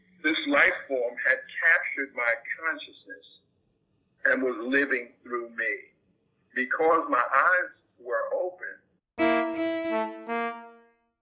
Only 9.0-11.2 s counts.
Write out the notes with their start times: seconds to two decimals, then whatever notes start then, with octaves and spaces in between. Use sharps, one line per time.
9.19 A#3 E4
9.55 E4
9.92 A3
10.28 A#3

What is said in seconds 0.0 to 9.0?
this life form had captured my consciousness and was living through me. Because my eyes were open,